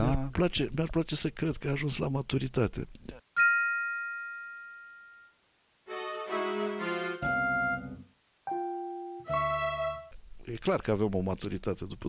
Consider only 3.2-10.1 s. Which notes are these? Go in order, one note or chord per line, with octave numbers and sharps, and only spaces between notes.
F6 A#6 D#7
F#4 A4 D#5
G#3 D#4 E4 F#4 E5
F3 F4 F#4 C5
F#1 C2 B3 F5
F4 G5
D2 E5 C#6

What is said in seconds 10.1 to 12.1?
E clar că avem o maturitate. După